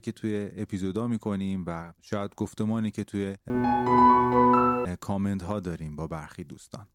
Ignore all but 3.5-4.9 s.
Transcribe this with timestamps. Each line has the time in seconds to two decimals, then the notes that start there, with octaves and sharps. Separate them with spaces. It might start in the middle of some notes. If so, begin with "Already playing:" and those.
Already playing: B2
3.64 G#5
3.86 B2 B5
3.98 B5
4.09 C#6
4.32 B3 B5
4.53 E6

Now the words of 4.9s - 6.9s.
کامنت ها داریم با برخی دوستان.